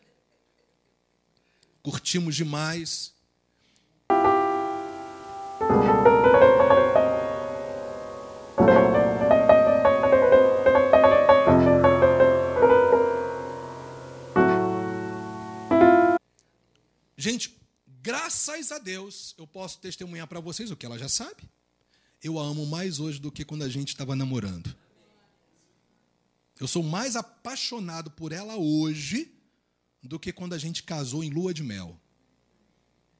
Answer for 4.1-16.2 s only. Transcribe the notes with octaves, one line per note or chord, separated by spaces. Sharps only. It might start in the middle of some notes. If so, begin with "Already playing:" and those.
Already playing: E4 F4 G4
G4
A4
C#2 B2 G3 A#3 G#4
A4
A#4
B4
C#5
C5
C#5
C#5
C5
D#5
C2 A#2 F#3 A3 C#5
C5
C#5
D5
D5
D#5
D#5
D5
C#5
C#5
C5
B4
C5
C5
C#5
D#5
C#5
D5
C#5
F2 C3 F3 D#5
D5
C#5
C5
C5
B4
A#4
B4
A#4
A2 F#3 A3 F#4
E4
F4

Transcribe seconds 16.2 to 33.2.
Gente, graças a Deus, eu posso testemunhar para vocês o que ela já sabe. Eu a amo mais hoje do que quando a gente estava namorando. Eu sou mais apaixonado por ela hoje do que quando a gente casou em lua de mel.